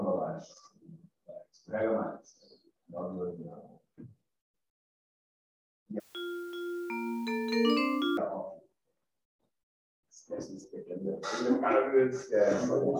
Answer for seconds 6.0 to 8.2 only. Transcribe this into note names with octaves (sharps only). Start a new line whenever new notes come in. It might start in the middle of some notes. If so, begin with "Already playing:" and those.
F4
F4
A#3
A#3 A4
A4
A#3 A#4
D4 D5
C4 C5
F4